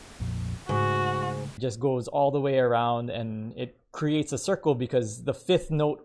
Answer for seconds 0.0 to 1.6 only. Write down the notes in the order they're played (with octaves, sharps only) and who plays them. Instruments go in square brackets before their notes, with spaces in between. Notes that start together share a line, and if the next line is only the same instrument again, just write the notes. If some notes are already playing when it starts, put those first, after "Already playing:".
[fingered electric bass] A#1 F2 A#2
[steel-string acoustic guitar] G#2 [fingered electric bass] C#3 G#3 A3 [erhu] F#4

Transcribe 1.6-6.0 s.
just goes all the way around and it creates a circle because the fifth note